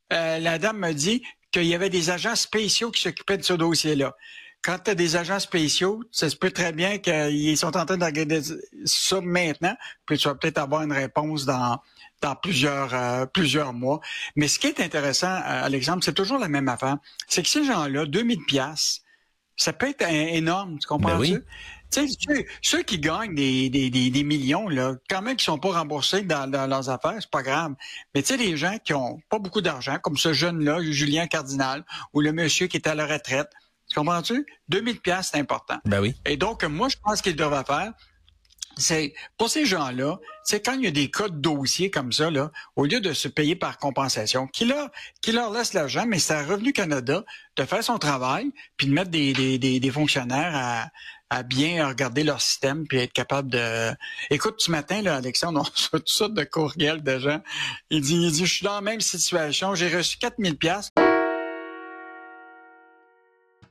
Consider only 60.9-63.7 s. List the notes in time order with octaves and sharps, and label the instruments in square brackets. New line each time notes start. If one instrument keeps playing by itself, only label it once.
[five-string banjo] E4 [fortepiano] F#4 A#4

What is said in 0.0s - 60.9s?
euh, la dame me dit qu'il y avait des agents spéciaux qui s'occupaient de ce dossier-là. Quand tu as des agents spéciaux, ça se peut très bien qu'ils sont en train de ça maintenant, puis tu vas peut-être avoir une réponse dans dans plusieurs euh, plusieurs mois. Mais ce qui est intéressant, à euh, l'exemple, c'est toujours la même affaire. C'est que ces gens-là, 2000 pièces, ça peut être énorme, tu comprends ben Tu sais, ceux, qui gagnent des, des, des, millions, là, quand même qui sont pas remboursés dans, dans leurs affaires, c'est pas grave. Mais tu sais, les gens qui ont pas beaucoup d'argent, comme ce jeune-là, Julien Cardinal, ou le monsieur qui est à la retraite, comprends-tu? 2000 pièces c'est important. Ben oui. Et donc, moi, je pense qu'ils doivent faire, c'est pour ces gens-là, c'est quand il y a des cas de dossiers comme ça, là, au lieu de se payer par compensation, qui leur, qui leur laisse l'argent, mais c'est à Revenu Canada de faire son travail, puis de mettre des, des, des, fonctionnaires à, à bien regarder leur système, puis être capable de... Écoute, ce matin, là, Alexandre, on reçoit toutes sortes de courriels de gens. Il dit, il dit, je suis dans la même situation, j'ai reçu 4000 pièces.